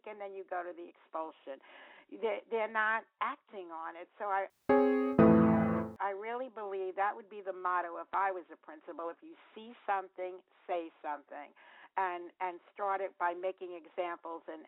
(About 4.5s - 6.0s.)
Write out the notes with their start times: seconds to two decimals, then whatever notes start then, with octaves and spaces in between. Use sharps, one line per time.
4.69 C4 G#4 C#5 G#5
5.18 F2 A2 E3 A3 B4 D#6